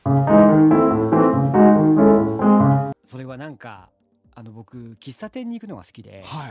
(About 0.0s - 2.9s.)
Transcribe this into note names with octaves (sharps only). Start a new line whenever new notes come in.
C#3
E3 G#3 D#4
D#3
A3 C4 E4
A2
E3 A3 C4
C#3
G#3 D#4 F#4
D#3
G#3 C#4 E4 A4
A2
G#3 C4
C#3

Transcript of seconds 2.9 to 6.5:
それはなんかあの僕喫茶店に行くのが好きで、はい。